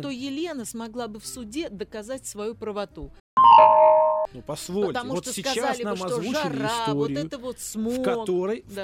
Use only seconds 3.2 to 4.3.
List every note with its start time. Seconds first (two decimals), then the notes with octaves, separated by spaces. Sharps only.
3.37 C6
3.44 A#5
3.51 A5
3.58 D#5